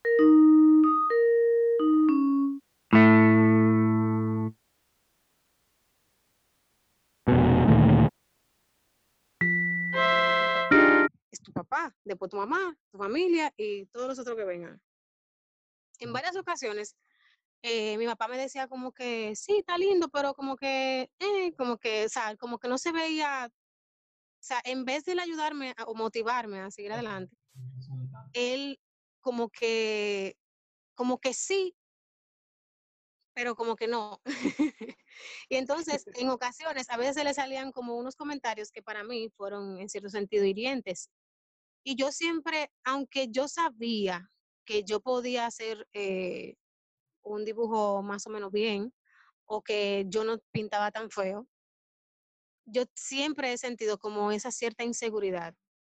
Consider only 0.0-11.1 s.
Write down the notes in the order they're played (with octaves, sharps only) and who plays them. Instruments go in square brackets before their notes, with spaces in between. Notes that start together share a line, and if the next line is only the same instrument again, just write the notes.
[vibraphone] A#4
D#4
D#6
A#4
D#4
C#4
[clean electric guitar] A2 A3
[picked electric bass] F1 B2
D2 A#2 D#3 A3
[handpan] F3 [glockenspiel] B6
[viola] C5 E5
[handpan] D4 G4 G#4 [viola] D#4 F4 [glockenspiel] F6 A#6 D7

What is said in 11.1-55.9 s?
es tu papá, después tu mamá, tu familia y todos los otros que vengan. En varias ocasiones eh, mi papá me decía como que sí, está lindo, pero como que, eh, como que, o sea, como que no se veía, o sea, en vez de ayudarme o motivarme a seguir adelante, él como que, como que sí, pero como que no. y entonces, en ocasiones, a veces le salían como unos comentarios que para mí fueron en cierto sentido hirientes. Y yo siempre, aunque yo sabía que yo podía hacer eh, un dibujo más o menos bien o que yo no pintaba tan feo, yo siempre he sentido como esa cierta inseguridad